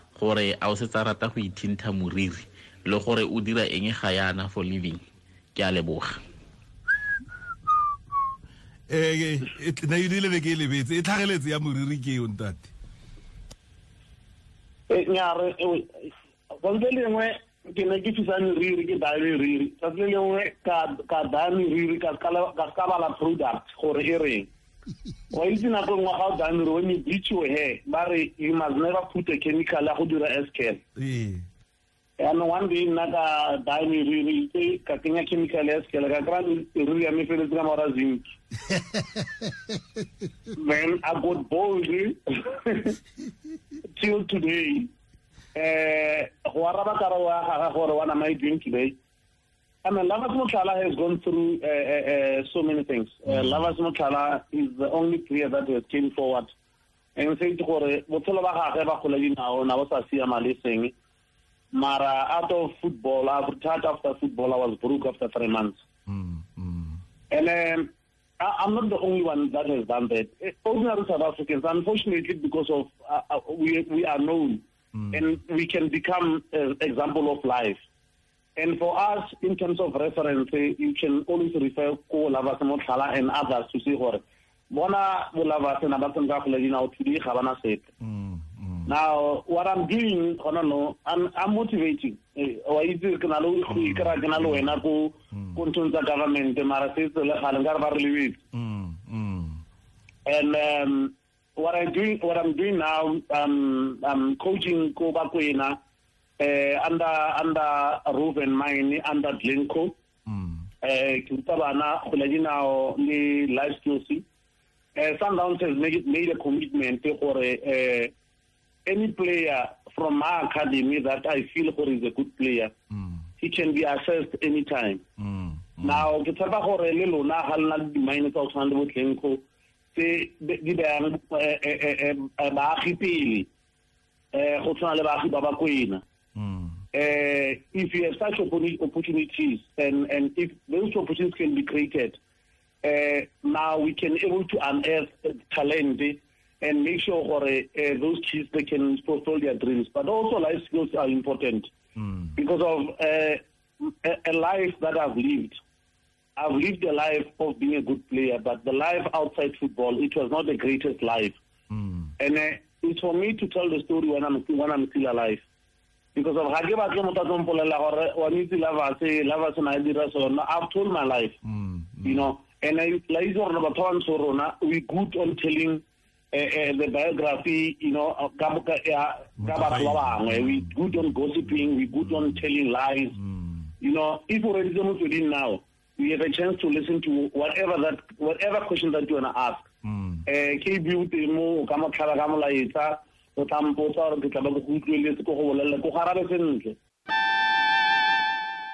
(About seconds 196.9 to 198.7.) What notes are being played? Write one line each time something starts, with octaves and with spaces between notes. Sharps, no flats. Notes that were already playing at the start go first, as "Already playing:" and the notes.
G5 A5